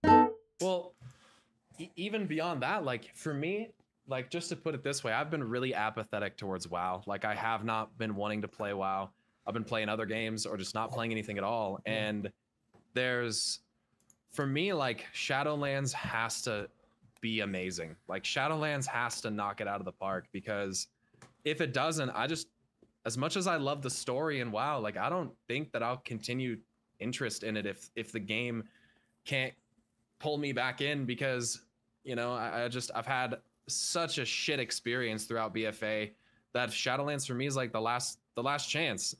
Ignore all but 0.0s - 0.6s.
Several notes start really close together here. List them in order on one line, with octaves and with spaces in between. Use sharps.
D#4 A4 B3